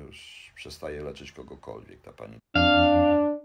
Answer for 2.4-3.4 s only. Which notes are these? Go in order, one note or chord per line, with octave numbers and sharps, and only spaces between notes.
F2 D4 F5